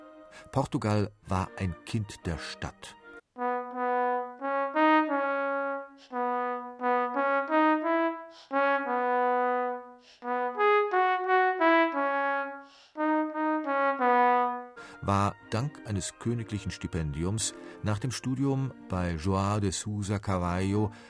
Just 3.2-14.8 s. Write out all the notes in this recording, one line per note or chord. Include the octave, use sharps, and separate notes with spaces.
B3
B3
C#4
D#4
C#4
B3
B3
C#4
D#4
E4
C#4
B3
B3
G#4
F#4
F#4
E4
C#4
D#4
D#4
C#4
B3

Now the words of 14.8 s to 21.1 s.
war dank eines königlichen Stipendiums nach dem Studium bei João de Sousa Carvalho